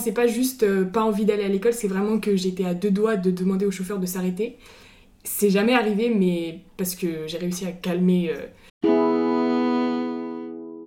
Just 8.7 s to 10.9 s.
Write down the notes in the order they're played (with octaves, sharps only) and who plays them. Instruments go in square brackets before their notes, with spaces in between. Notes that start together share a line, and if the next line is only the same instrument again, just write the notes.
[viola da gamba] B3 [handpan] E4 G#4